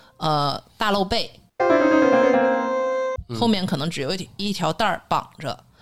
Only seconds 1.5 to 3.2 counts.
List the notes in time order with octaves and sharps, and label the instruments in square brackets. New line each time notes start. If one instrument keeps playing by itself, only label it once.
[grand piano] F4 G4 [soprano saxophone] C5
[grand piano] D4 E4
C#4 D#4
C#4 D#4
B3 C#4
A#3 C4
B3 C#4
A#3 C4
[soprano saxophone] C5